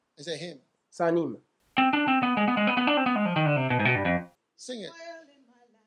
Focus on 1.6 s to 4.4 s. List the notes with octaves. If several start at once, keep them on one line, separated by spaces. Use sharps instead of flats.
C4
D4
C4
B3
G#3
B3
G#3
B3
B3
D4
C4
B3
G#3
F3
D#3
D3
C3
B2
G#2
B2
G2
F2